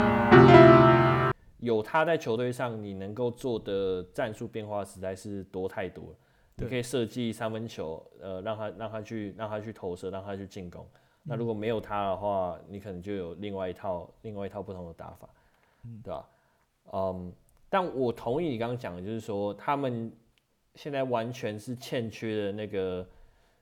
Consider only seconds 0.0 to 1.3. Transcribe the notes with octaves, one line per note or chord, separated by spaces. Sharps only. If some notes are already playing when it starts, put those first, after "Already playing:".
Already playing: C2 A#2 G#3
D2 C3 F3 F#4
F4
E4